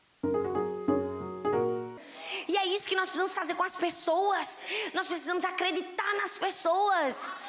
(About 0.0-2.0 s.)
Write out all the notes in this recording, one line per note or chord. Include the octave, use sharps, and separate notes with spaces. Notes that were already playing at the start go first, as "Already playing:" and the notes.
F#2 A#4
G#4
F#4
F#3 G#4
F#2 G#4 C#5
F#3
G#4
A#2 F#4 A#4